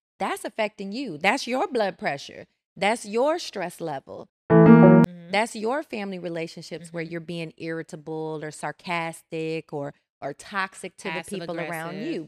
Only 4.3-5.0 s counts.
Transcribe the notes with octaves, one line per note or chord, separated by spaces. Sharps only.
E3 A3
E3 A#3
F#3